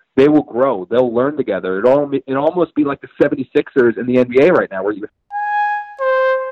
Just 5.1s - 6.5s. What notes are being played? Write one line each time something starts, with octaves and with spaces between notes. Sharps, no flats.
G#5
C5